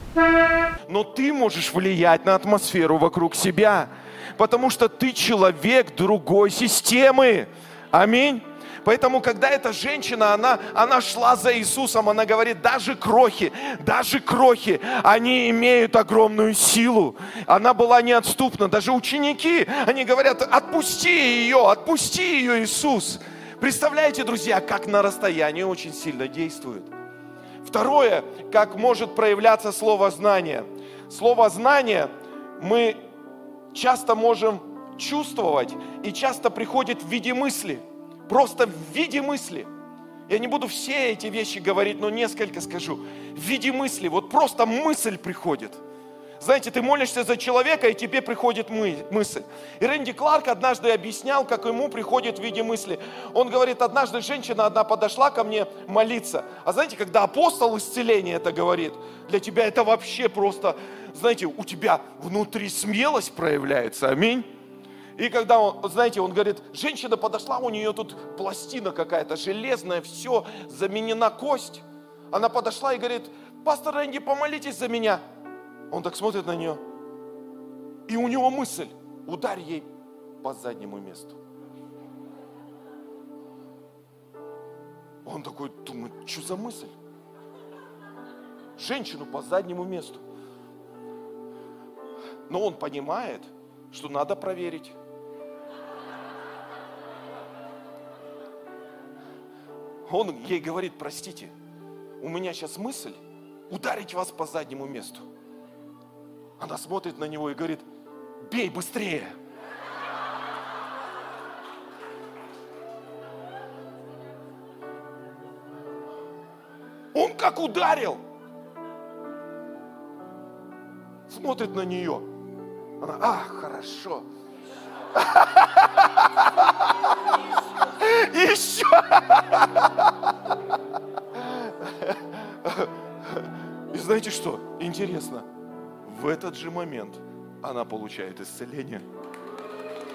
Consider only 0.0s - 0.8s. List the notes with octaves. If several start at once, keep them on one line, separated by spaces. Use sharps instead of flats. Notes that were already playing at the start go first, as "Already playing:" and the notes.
E4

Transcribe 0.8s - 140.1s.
Но ты можешь влиять на атмосферу вокруг себя, потому что ты человек другой системы. Аминь. Поэтому, когда эта женщина, она, она шла за Иисусом, она говорит, даже крохи, даже крохи, они имеют огромную силу. Она была неотступна. Даже ученики, они говорят, отпусти ее, отпусти ее, Иисус. Представляете, друзья, как на расстоянии очень сильно действует. Второе, как может проявляться слово знание. Слово знание мы часто можем чувствовать и часто приходит в виде мысли– Просто в виде мысли. Я не буду все эти вещи говорить, но несколько скажу. В виде мысли. Вот просто мысль приходит. Знаете, ты молишься за человека, и тебе приходит мы, мысль. И Рэнди Кларк однажды объяснял, как ему приходит в виде мысли. Он говорит, однажды женщина одна подошла ко мне молиться. А знаете, когда апостол исцеления это говорит, для тебя это вообще просто, знаете, у тебя внутри смелость проявляется. Аминь. И когда он, знаете, он говорит, женщина подошла, у нее тут пластина какая-то железная, все, заменена кость. Она подошла и говорит, пастор Рэнди, помолитесь за меня. Он так смотрит на нее. И у него мысль, ударь ей по заднему месту. Он такой думает, что за мысль? Женщину по заднему месту. Но он понимает, что надо проверить. Он ей говорит, простите, у меня сейчас мысль ударить вас по заднему месту. Она смотрит на него и говорит, бей быстрее. Он как ударил. Смотрит на нее. Она, а, хорошо. Еще. И знаете что? Интересно. В этот же момент она получает исцеление.